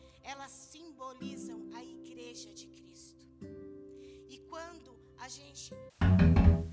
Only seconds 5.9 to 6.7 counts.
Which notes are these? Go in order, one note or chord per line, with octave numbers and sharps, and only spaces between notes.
F#2
E2
F#2
E2